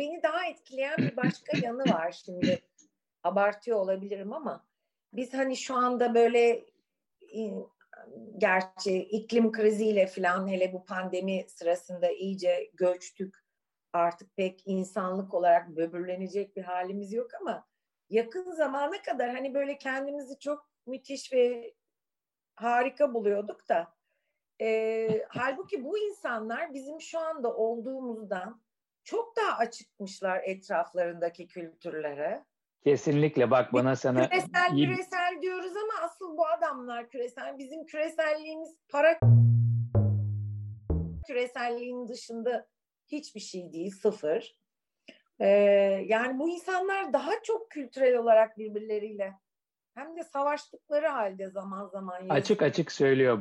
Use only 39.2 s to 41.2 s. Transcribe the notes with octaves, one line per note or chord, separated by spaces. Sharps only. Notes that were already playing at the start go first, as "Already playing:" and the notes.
A#2
G#2
E2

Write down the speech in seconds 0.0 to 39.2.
beni daha etkileyen bir başka yanı var şimdi. Abartıyor olabilirim ama biz hani şu anda böyle gerçi iklim kriziyle falan hele bu pandemi sırasında iyice göçtük. Artık pek insanlık olarak böbürlenecek bir halimiz yok ama yakın zamana kadar hani böyle kendimizi çok müthiş ve harika buluyorduk da e, halbuki bu insanlar bizim şu anda olduğumuzdan çok daha açıkmışlar etraflarındaki kültürlere. Kesinlikle bak bana sana... Küresel küresel diyoruz ama asıl bu adamlar küresel. Bizim küreselliğimiz para